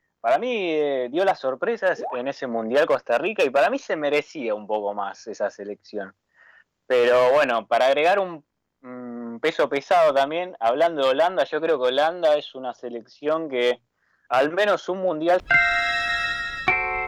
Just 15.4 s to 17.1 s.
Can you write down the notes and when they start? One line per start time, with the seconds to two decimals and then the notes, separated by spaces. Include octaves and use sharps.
15.51 F5 E6 G6 G#6 A#6 C7
16.68 F#4 A4 C5 D7